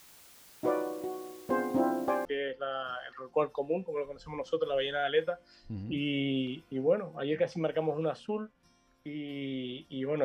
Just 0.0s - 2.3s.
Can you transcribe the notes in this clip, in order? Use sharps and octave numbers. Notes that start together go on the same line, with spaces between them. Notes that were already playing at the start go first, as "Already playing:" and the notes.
D#4 F4 F#4 B4 C#5 D5
F#4
B3 C4 D4 F4 G#4 C5
C4 D4 E4 F4
G4 C5 D5 G5 G#5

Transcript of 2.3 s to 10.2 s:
que es el rorcual común, como lo conocemos nosotros, la ballena de aleta. y, y, bueno, ayer casi marcamos un azul. Y, y, bueno,